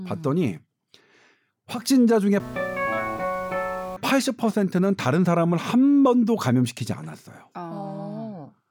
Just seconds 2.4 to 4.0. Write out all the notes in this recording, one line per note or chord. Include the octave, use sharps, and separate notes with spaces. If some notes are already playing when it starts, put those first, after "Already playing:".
Already playing: B2 A3
F#3 D5
C#5
A2
E4
F#4
F#3 F#4
F#3 A4